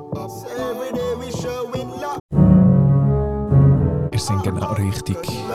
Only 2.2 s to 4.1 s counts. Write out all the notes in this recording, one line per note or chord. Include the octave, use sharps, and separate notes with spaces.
G#1 D2 G#2 D#3 F#3
C#3
C#2 G#3
B1 F2 C#3
E2 D3